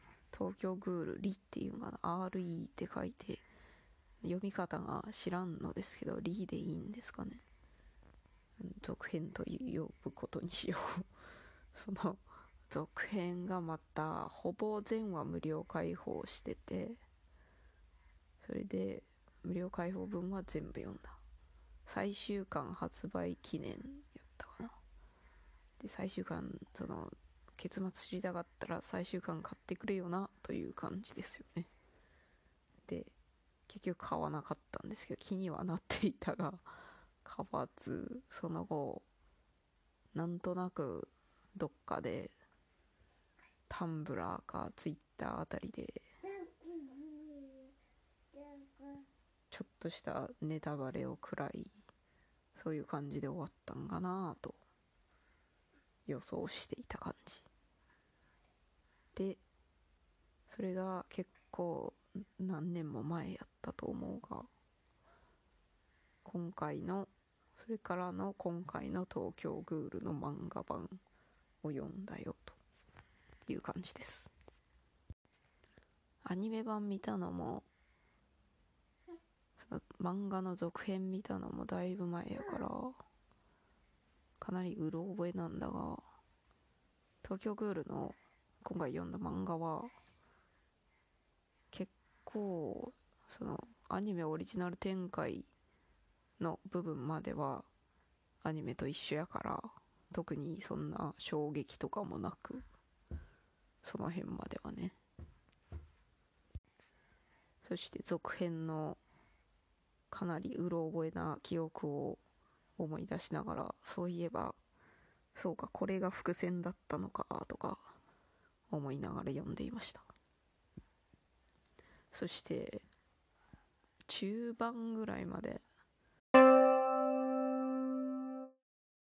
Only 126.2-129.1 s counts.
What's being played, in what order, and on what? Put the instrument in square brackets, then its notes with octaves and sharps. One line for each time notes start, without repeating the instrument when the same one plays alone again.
[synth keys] C4 D5 E6